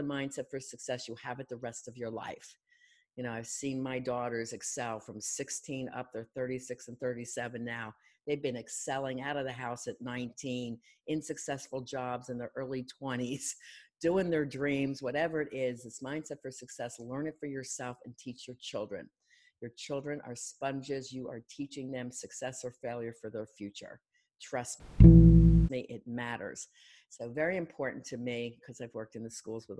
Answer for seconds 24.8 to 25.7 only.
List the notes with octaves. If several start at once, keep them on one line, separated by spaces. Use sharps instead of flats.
A#1 E3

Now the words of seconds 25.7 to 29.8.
me, it matters. So, very important to me because I've worked in the schools with